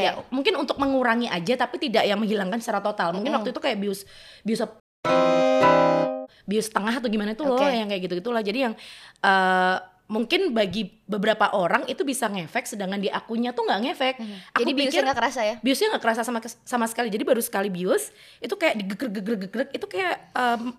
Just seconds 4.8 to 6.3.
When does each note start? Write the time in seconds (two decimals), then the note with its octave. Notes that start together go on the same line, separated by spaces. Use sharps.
5.05 E3 F3 C4 D#5
5.60 E3 D4 G4